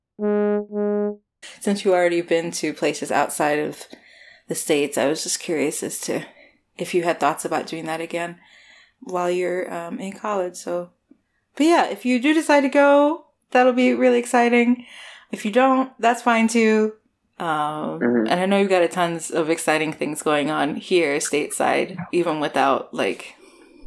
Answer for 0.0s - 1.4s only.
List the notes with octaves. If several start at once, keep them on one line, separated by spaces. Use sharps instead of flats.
G#3
G#3